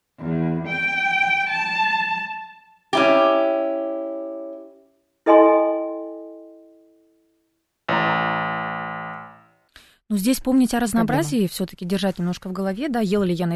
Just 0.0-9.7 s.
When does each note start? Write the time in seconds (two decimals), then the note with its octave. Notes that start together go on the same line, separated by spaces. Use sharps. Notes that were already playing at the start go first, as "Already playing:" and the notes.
0.19 E2
0.67 G5
1.49 A5
2.93 C#4 E4 G4
5.26 E4 A4 D#5 G5 G#5 C6
7.89 A1 A#5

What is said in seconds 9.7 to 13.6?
Ну, здесь помнить о разнообразии, все-таки держать немножко в голове, да, ел ли я на